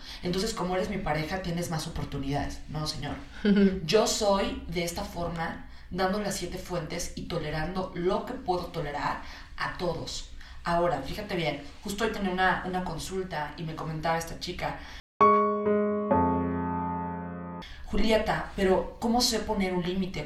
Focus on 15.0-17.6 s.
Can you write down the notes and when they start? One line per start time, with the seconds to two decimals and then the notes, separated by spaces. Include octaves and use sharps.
15.20 G#3 C#6
15.66 G#3
16.11 F2